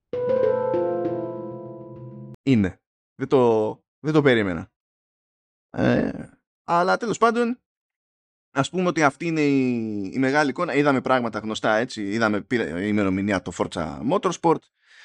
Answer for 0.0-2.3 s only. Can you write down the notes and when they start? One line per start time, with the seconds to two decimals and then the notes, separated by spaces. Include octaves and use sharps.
0.13 B2 B4
0.27 A3 C5
0.36 B4
0.43 B2 A4
0.58 B2
0.74 A3 F4
0.89 A3
1.05 B2 E4
1.20 A3
1.36 G#3
1.51 C3
1.65 C3
1.81 C3
1.96 C3
2.11 G#3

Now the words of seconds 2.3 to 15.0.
Είναι. Δεν το, δεν το περίμενα. Ε, αλλά τέλος πάντων ας πούμε ότι αυτή είναι η, η μεγάλη εικόνα. Είδαμε πράγματα γνωστά έτσι. Είδαμε η ημερομηνία το Forza Motorsport